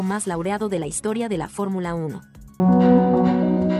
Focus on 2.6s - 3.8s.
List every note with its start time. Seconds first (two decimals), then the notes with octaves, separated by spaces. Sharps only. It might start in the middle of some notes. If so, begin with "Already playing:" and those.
Already playing: F#3
2.68 B3
2.83 B3
2.98 B3
3.13 F#3
3.27 F#3
3.42 D#4
3.57 D#4